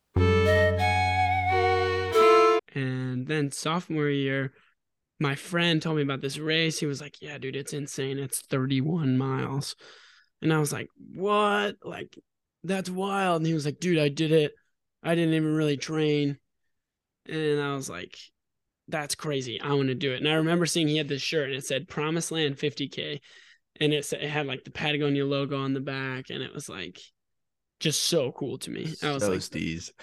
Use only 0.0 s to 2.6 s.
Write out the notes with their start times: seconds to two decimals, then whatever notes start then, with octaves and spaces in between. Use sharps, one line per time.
0.16 F#2 G3 A4
0.46 D#5
0.79 F#5 G#5
1.49 F#4 A#4
2.13 E4 F4 A4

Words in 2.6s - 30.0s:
And then sophomore year, my friend told me about this race. He was like, Yeah, dude, it's insane. It's 31 miles. And I was like, What? Like, that's wild. And he was like, Dude, I did it. I didn't even really train. And I was like, That's crazy. I want to do it. And I remember seeing he had this shirt and it said Promised Land 50K. And it, said, it had like the Patagonia logo on the back. And it was like, just so cool to me. I was like, steez.